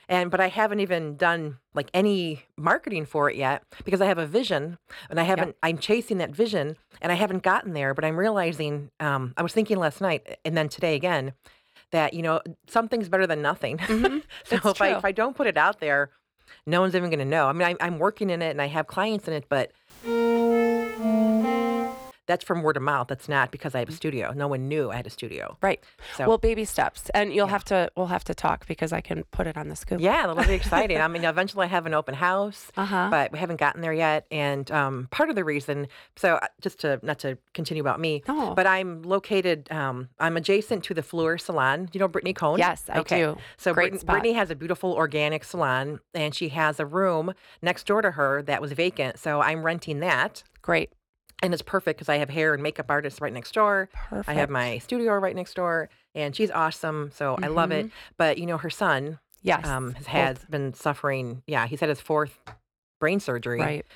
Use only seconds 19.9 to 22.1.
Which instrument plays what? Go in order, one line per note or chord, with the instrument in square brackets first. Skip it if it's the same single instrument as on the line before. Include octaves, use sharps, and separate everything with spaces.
[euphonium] A#3 [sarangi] A#4
[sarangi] A4
[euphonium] A3 [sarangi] A#3
[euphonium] A#3 [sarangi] C4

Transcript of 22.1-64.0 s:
that's from word of mouth. That's not because I have a studio. No one knew I had a studio. Right. So, well, baby steps, and you'll yeah. have to. We'll have to talk because I can put it on the scoop. Yeah, that'll be exciting. I mean, eventually I have an open house, uh-huh. but we haven't gotten there yet. And um, part of the reason, so uh, just to not to continue about me, no. but I'm located. Um, I'm adjacent to the Fleur Salon. You know Brittany Cohn? Yes, I okay. do. So Great Brittany has a beautiful organic salon, and she has a room next door to her that was vacant. So I'm renting that. Great and it's perfect because I have hair and makeup artists right next door. Perfect. I have my studio right next door, and she's awesome. So mm-hmm. I love it. Mm-hmm. But you know, her son, yes, um, has, has been suffering. Yeah, he's had his fourth brain surgery right.